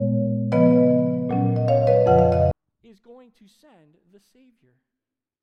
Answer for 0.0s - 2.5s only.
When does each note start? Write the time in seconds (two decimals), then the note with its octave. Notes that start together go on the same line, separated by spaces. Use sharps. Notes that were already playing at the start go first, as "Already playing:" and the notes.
Already playing: A#2 G#3 B3 C#5
0.52 C#3 F3 B3 B4 D#5
1.29 A#2 F#3 C#4
1.56 D#5
1.68 C#5 F5
1.87 B4 D#5
2.06 F2 C#3 F3 F#5
2.19 F5
2.32 D#5